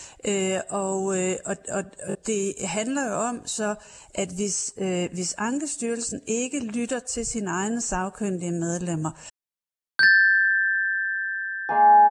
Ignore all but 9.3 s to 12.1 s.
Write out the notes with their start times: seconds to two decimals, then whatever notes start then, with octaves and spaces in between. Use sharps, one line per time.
9.99 G6 A6
11.69 G#3 A#3 G#5